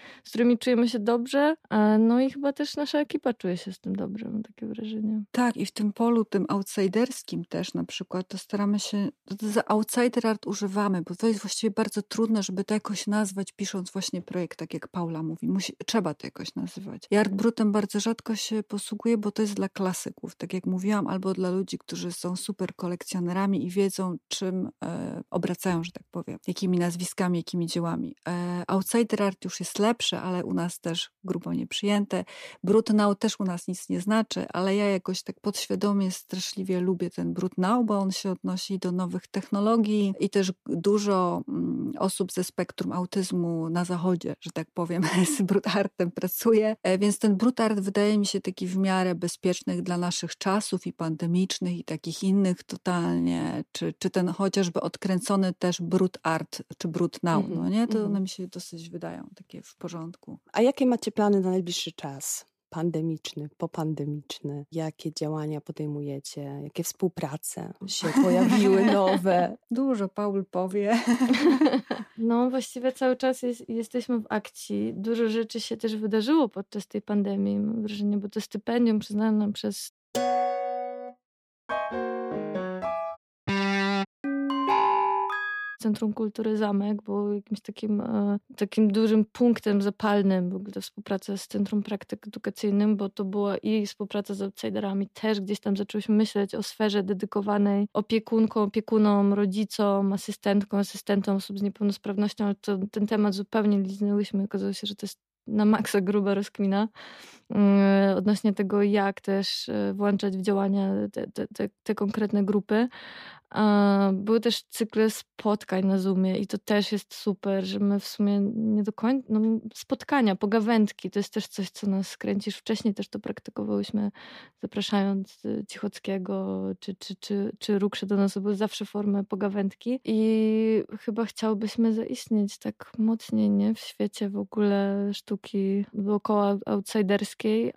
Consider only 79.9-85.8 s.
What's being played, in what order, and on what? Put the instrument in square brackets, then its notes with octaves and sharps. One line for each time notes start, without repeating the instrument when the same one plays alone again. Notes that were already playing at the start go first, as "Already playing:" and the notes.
[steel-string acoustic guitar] B3 C#5 F#5
[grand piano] D#5 E5 G#5 C6 C#6 G6
A#3 F#4 C5
D#3 G#3
F#3 C#5
E5 G#5 D6
[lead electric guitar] G3
[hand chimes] C#4
C6
G4 G#5 A5 B5
D#6 G#6